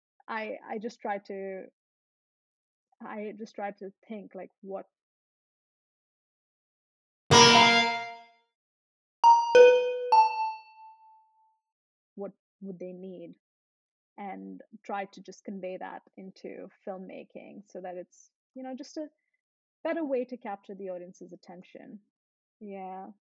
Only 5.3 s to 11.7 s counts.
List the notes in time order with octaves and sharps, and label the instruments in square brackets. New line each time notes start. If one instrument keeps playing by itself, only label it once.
[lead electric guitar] B1 B5 [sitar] A#3
[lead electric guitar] F5
[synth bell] A#5
B4
A5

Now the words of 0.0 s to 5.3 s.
I I just tried to I just tried to think like what